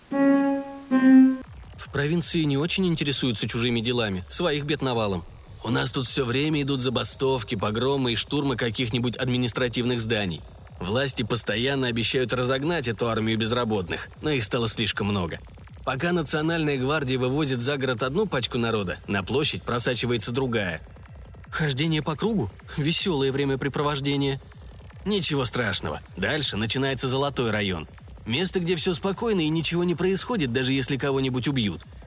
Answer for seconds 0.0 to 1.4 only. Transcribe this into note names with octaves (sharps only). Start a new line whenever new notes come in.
C#4
C4